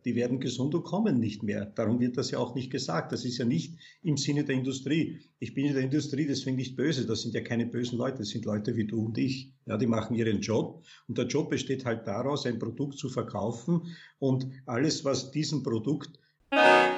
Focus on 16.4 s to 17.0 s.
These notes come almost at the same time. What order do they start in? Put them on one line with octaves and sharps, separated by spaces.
C#4 D#4 B3 D#3 F#3